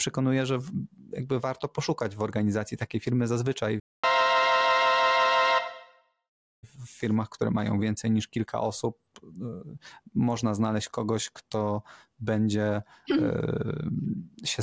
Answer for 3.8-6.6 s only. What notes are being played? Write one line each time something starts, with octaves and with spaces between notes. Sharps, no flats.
C5 E5 F5 A#5